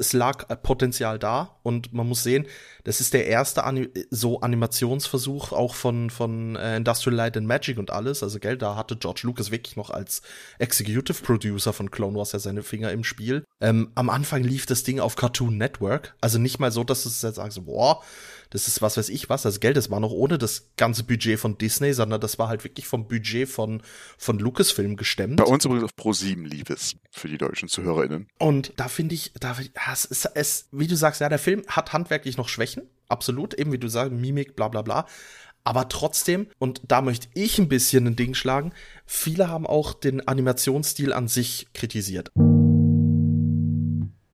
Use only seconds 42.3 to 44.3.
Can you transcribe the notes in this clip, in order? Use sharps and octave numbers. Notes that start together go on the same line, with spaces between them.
G2 D#3 A#3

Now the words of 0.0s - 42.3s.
Es lag Potenzial da und man muss sehen, das ist der erste Ani so Animationsversuch auch von von äh, Industrial Light and Magic und alles. Also gell, da hatte George Lucas wirklich noch als Executive Producer von Clone Wars ja seine Finger im Spiel. Ähm, am Anfang lief das Ding auf Cartoon Network, also nicht mal so, dass du jetzt sagst, boah, das ist was weiß ich was. Das Geld, das war noch ohne das ganze Budget von Disney, sondern das war halt wirklich vom Budget von, von Lucasfilm gestemmt. Bei uns übrigens auf Pro 7 lief es für die deutschen ZuhörerInnen. Und da finde ich, da, es ist, es, wie du sagst, ja, der Film hat handwerklich noch Schwächen. Absolut, eben wie du sagst, Mimik, bla bla bla. Aber trotzdem, und da möchte ich ein bisschen ein Ding schlagen, viele haben auch den Animationsstil an sich kritisiert.